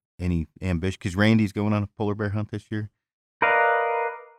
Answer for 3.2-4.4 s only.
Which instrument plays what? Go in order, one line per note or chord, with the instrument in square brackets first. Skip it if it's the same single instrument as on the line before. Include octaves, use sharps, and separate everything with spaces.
[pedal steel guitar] A#4 B4 D5 D#5 F5